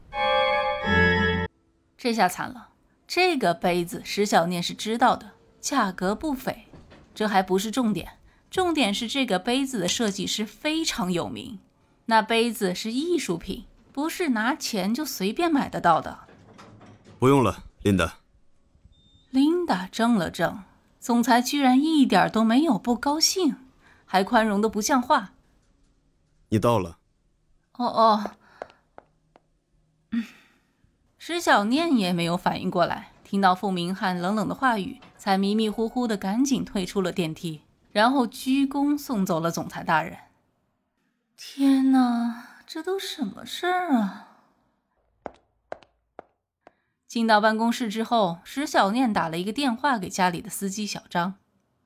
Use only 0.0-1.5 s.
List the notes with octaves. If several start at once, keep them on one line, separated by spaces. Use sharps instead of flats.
C5 D5 G#5 C#6 D6
F2 G3 A4 B5 G#6 A#6